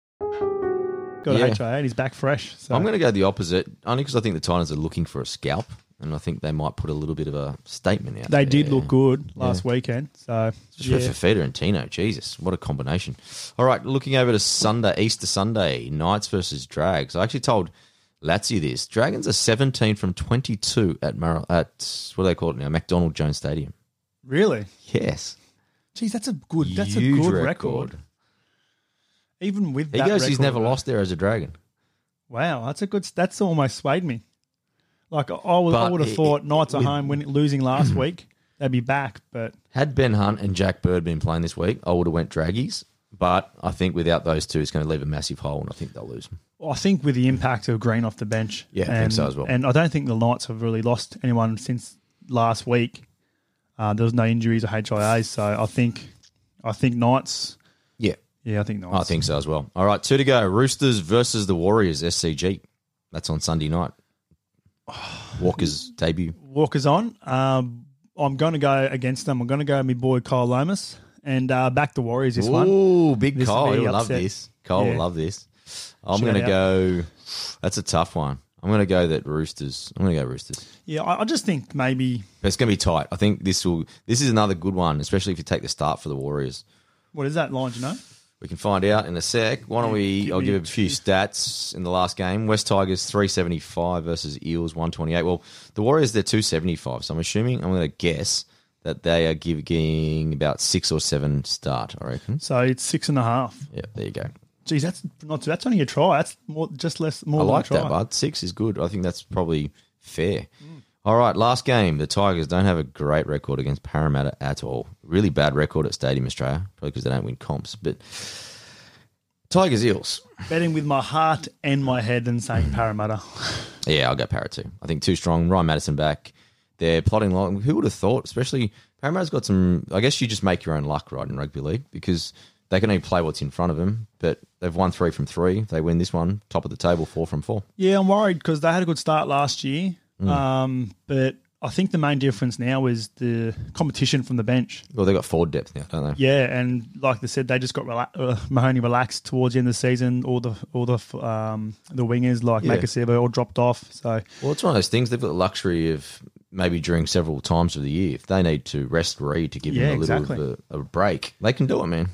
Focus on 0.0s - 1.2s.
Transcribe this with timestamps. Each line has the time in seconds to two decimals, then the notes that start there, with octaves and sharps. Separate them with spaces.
0.21 G#4
0.41 G4
0.62 F#4